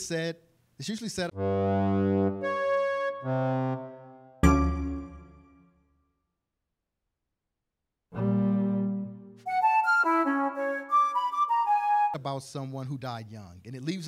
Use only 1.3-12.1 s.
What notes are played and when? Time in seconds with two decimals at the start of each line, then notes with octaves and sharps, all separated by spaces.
1.34 G2
2.43 C#5
3.23 C3
4.43 D2 F3 C#4 D6
8.12 A#2 G3
9.47 F#5
9.62 A5
9.84 F6
10.04 E4
10.25 C#4
10.56 C#5
10.90 D6
11.15 B5
11.32 D6
11.49 A#5
11.66 G#5